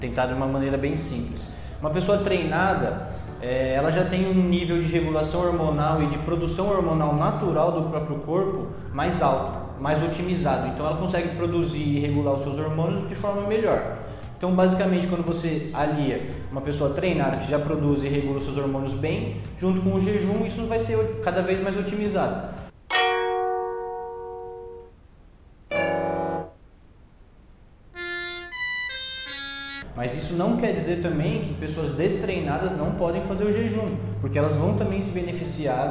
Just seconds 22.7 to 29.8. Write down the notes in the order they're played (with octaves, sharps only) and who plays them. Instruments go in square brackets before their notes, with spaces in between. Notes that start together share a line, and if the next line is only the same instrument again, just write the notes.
[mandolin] A#3 F#4 C#6
[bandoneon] F#2 E3 [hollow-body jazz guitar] C#5 D5
[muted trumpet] F4
B5
C5
C#4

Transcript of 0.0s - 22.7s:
tentar de uma maneira bem simples. Uma pessoa treinada é, ela já tem um nível de regulação hormonal e de produção hormonal natural do próprio corpo mais alto, mais otimizado. Então ela consegue produzir e regular os seus hormônios de forma melhor. Então, basicamente, quando você alia uma pessoa treinada que já produz e regula os seus hormônios bem, junto com o jejum, isso vai ser cada vez mais otimizado.